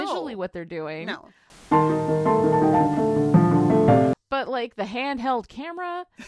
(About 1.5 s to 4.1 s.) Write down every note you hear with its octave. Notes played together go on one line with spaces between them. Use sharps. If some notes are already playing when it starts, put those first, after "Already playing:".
D#3 A5 C6
D#4
D#3
A3 A5 C6
D#3
A5
D#4 G5
F5 A5
D3
A3
D3
F3
D3
A3
C3 D5 F5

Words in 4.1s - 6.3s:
But like the handheld camera